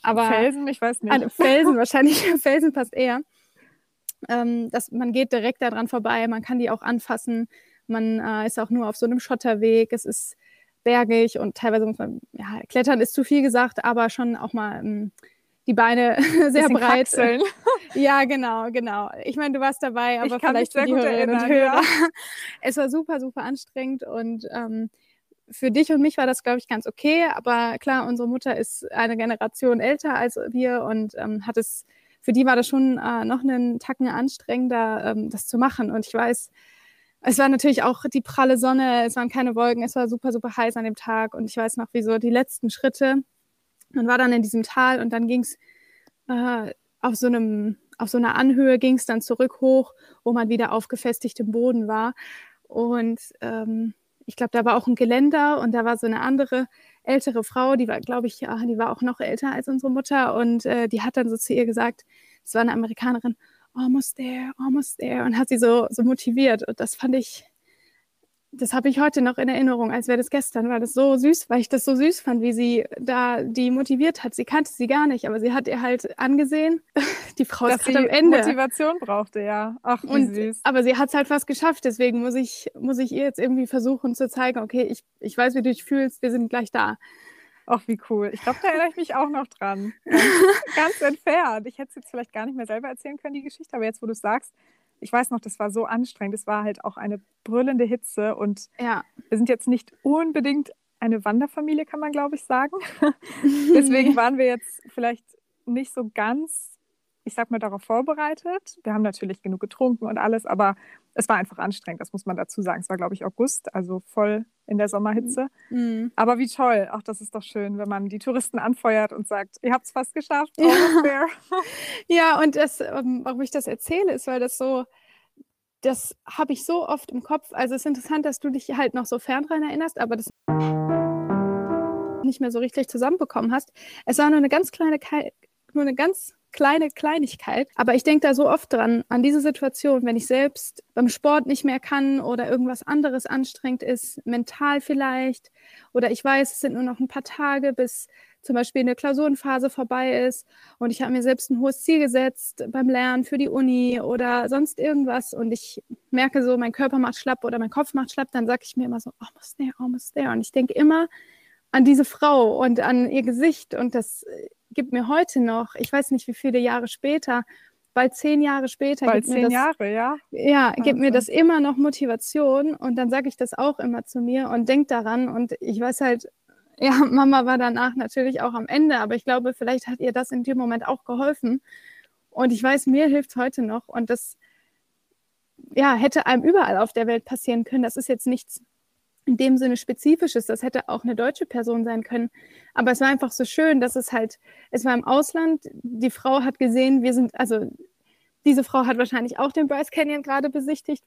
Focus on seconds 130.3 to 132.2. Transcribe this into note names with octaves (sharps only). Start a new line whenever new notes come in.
D#3
E4
G3
E4